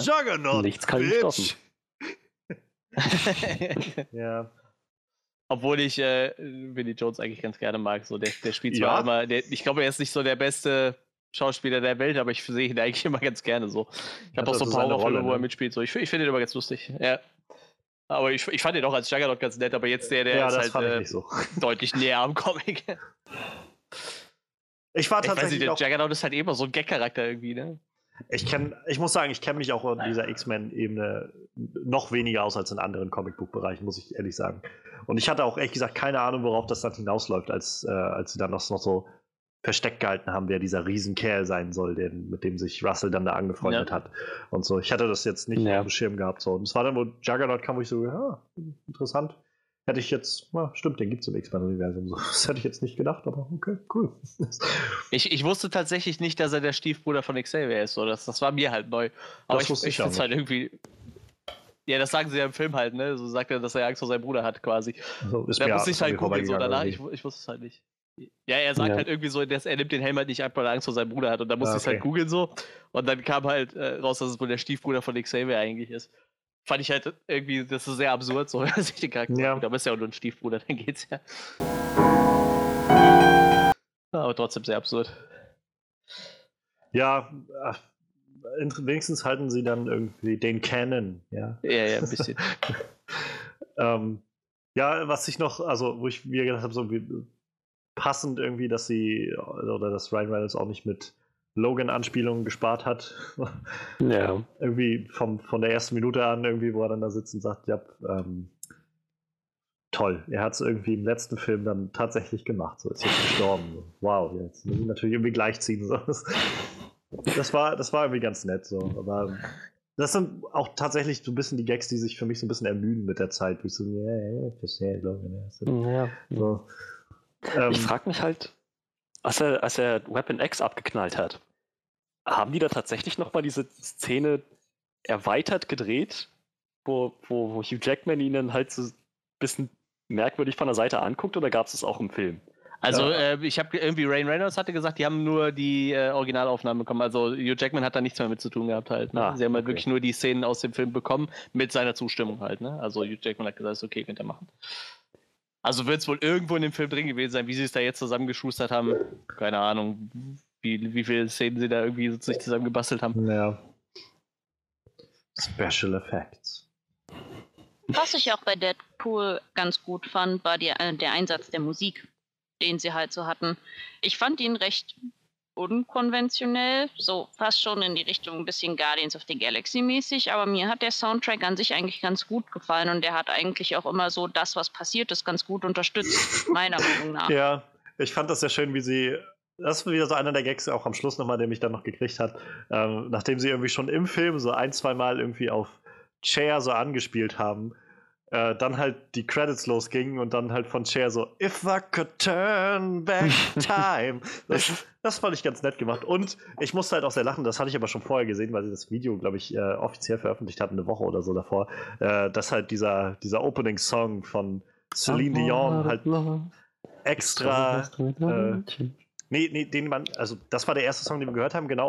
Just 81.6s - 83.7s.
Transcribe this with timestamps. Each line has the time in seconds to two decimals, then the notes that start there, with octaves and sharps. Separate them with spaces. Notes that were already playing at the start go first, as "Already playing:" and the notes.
Already playing: D#2 C#3 E3 G#3 B3
81.96 D#2 C#3 E3 G#3 B3
82.89 D#2 C#3 F3 A#3 F#5
82.96 G5
83.04 F#5
83.20 G5
83.51 G5